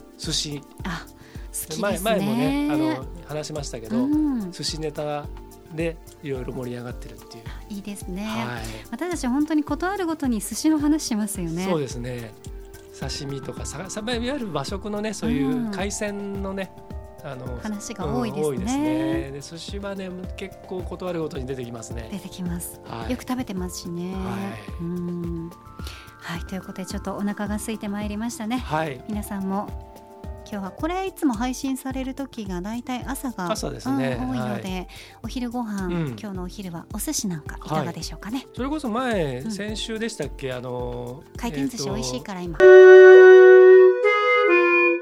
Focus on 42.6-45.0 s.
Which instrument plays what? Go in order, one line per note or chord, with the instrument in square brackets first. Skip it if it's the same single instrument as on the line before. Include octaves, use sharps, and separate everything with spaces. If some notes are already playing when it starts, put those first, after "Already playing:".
Already playing: [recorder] F#4 [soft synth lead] D5
[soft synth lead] B4
[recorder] G#4
F4